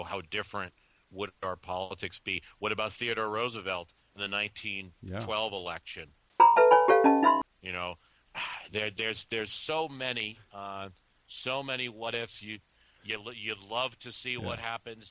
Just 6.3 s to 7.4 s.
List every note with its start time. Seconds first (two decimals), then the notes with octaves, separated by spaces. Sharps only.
6.40 G#4 A#5 B5
6.56 A4 B4 E5 A5
6.71 C#5 G#5 B5
6.88 G4 A4 C#5 F5
7.04 C#4 D#5 A5
7.23 D#4 E5 B5 C6